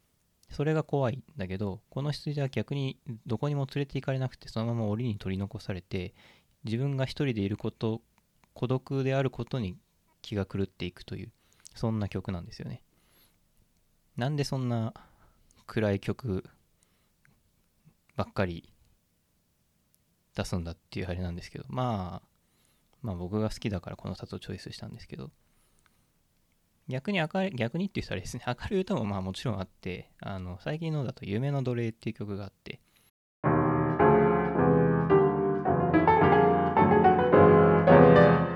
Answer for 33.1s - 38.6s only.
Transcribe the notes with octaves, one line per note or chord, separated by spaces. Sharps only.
E1 D#2 D#3
D2 C#3 F3 A3 G#4
E2 C3 E3 G#3
D#2 D3 G3 A#3 G4
F#1 E2 C#3 F#3 F#4
F4
E4
A4
G#4
F2 D3 G3 A#3 G4
G#4
F2 D3 F#3 A3 A4
G#4
F#4
B4
G#1 F#2 C#3 E3 G#3 C5
E2 C3 F3 G#3 B3 C#5
D5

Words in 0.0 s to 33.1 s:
それが怖いんだけど、この羊は逆にどこにも連れて行かれなくて、そのまま檻に取り残されて、自分が一人でいること、孤独であることに気が狂っていくという、そんな曲なんですよね。なんでそんな暗い曲ばっかり出すんだっていうあれなんですけど、まあ、まあ僕が好きだからこの2つをチョイスしたんですけど、逆に明る、逆にって言ったらですね、 明るい歌もまあもちろんあって、あの、最近のだと夢の奴隷っていう曲があって、